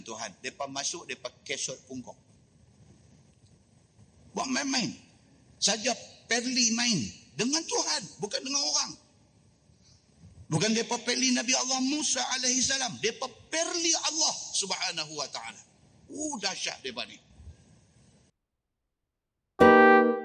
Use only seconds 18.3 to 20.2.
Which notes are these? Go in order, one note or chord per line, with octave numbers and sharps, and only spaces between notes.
A#3 D#4 G4 B4